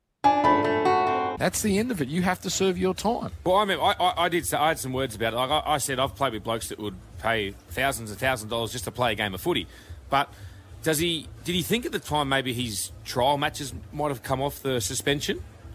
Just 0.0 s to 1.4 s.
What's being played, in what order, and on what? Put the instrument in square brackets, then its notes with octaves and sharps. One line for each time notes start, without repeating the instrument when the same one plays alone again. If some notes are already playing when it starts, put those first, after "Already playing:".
[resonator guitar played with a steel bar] D4 [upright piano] G#5
[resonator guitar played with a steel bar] A3 [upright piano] B5
[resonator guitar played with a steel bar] A3
F#4
C4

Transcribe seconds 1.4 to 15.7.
That's the end of it. You have to serve your time. Well, I mean, I, I, I did. Say, I had some words about it. Like I, I said, I've played with blokes that would pay thousands and thousands of dollars just to play a game of footy. But does he? Did he think at the time maybe his trial matches might have come off the suspension?